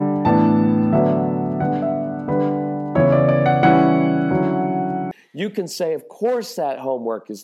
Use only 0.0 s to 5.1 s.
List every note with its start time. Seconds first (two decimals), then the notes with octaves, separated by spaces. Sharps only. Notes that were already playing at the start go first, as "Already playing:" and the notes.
Already playing: D3 G3 D4
0.25 A2 E3 B3 D4 A5
0.92 D3 F#3 B3 D4 E5
1.60 D3 G3 B3 D4 F#5
1.82 E5
2.28 D3 G3 D4 B4
2.95 C#3 E3 B3 E4 C#5
3.12 D5
3.29 D5
3.46 F#5
3.63 E3 G3 C#4 E4 F#5
4.30 D3 F#3 C#4 E4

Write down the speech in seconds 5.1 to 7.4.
you can say, of course, that homework is